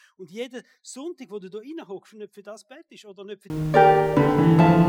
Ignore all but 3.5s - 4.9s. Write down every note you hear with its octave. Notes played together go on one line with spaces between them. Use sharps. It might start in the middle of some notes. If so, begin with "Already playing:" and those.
Already playing: D#3
G4 A#4 D5
D3 B4
E3
F3 E5 A5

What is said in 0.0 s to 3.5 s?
Und jeden Sonntag, wo du da reinhockst und nicht für das betest oder nicht für